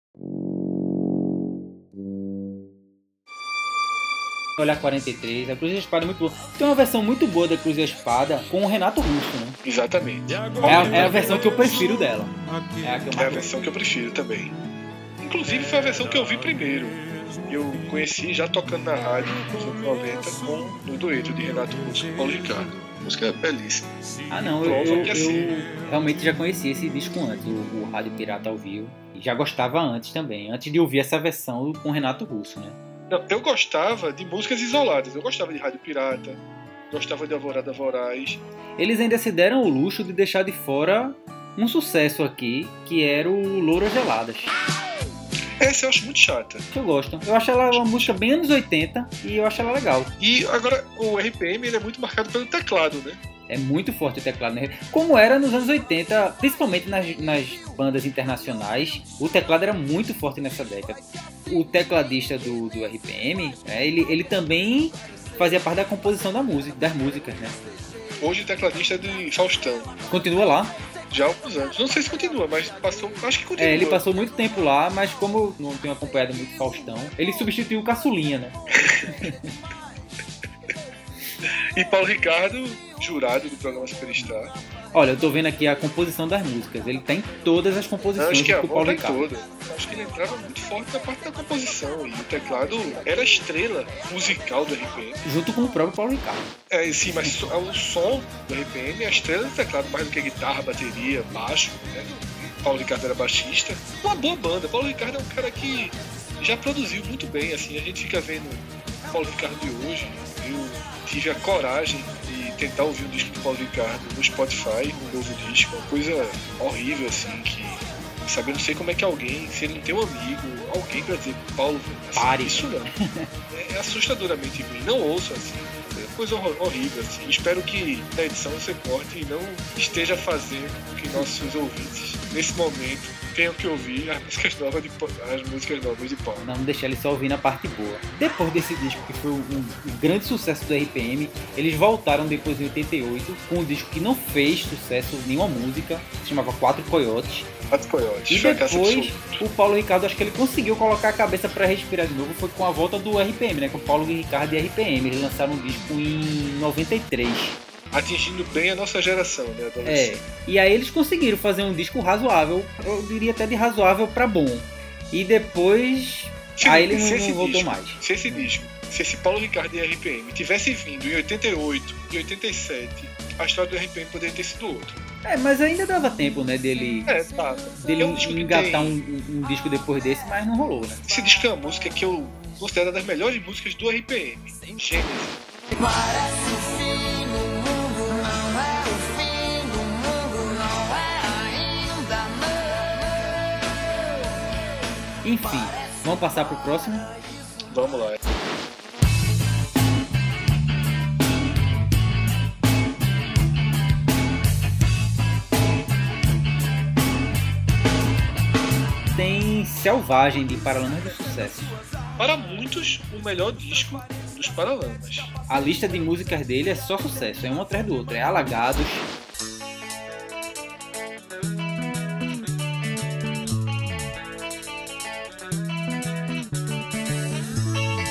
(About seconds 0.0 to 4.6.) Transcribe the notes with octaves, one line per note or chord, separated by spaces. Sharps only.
F#1
G2
D6